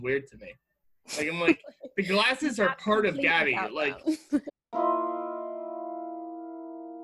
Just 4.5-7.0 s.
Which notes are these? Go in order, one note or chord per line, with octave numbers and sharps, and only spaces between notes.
A#3 E4 F4 D#5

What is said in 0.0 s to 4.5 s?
weird to me. Like I'm like the glasses are part of Gabby. Like